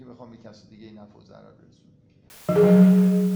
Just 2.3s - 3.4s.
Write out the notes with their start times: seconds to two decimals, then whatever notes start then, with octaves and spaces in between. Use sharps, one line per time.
2.49 F3
2.56 G#4
2.63 F#3